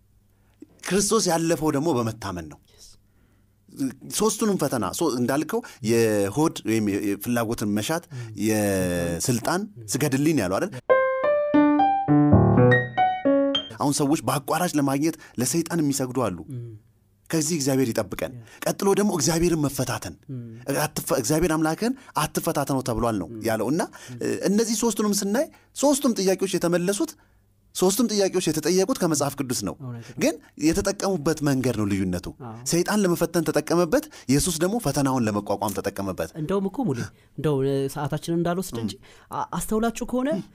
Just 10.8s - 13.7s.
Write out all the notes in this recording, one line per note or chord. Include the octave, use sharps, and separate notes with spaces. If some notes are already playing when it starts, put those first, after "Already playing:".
C5
D5
D4
G5
D3
D1
B2
A#6
F#5
C#4
G7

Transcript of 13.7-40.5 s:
አሁን ሰዎች በአቋራጭ ለማግኘት ለሰይጣን የሚሰግዱ አሉ። ከዚህ እግዚአብሔር ይጠብቀን። ቀጥሎ ደግሞ እግዚአብሔርን መፈታተን። እግዚአብሔር አምላክን አትፈታተነው ተብሏል ነው ያለው። እና እነዚህ ሶስቱንም ስናይ ሶስቱም ጥያቄዎች የተመለሱት ሶስቱም ጥያቄዎች የተጠየቁት ከመጽሐፍ ቅዱስ ነው። ግን የተጠቀሙበት መንገድ ነው ልዩነቱ። ሰይጣን ለመፈተን ተጠቀመበት ኢየሱስ ደግሞ ፈተናውን ለመቋቋም ተጠቀመበት። እንደውም እኮ ሙሌ እንደው ሰዓታችንን እንዳልወስድ እንጂ አስተውላችሁ ከሆነ